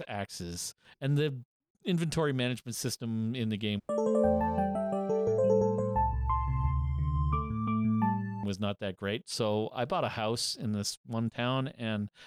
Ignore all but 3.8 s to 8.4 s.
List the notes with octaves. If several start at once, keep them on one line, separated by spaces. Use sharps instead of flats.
A3 D5
A4
A3 C5
D5
E2 G5
E2 A5
G3 G5
G3 E5
G3 D5
G3 A4
A2 A4
C5
G3
A4
A2 A4
A2 C5
C2 A5
C2
C2 C6
C3
D2
D2
D3
D2
A3 D6
A2
A3 D6
A2
G3 A5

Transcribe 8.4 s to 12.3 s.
was not that great. So I bought a house in this one town, and